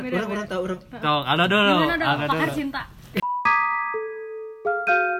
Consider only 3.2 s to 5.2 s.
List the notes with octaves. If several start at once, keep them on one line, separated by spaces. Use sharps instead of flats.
B5
A#5 D6 D#6 G#6 B6 D#7
A4
G#4 F5 F6
F#4 F5 F6 G6 D#7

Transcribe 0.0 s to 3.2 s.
Orang orang tahu orang tuh ada dulu ada pakar dulu cinta